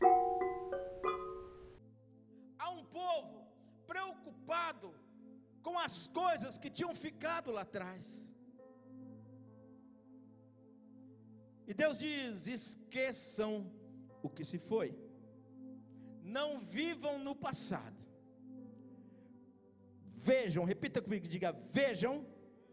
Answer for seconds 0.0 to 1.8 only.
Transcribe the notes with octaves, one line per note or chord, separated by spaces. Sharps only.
F4 F#4 A#4 F#5 G5
F#4
C#5
F#4 A4 C6 D#6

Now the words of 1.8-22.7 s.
há um povo preocupado com as coisas que tinham ficado lá atrás. E Deus diz: esqueçam o que se foi, não vivam no passado, Vejam, repita comigo, diga: vejam.